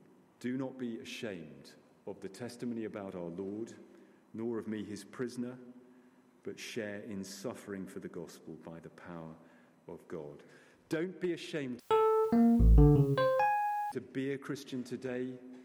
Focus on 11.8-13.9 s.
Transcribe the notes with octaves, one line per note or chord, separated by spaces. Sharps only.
A4
A#3
A1
D3
C#3
C5
G#5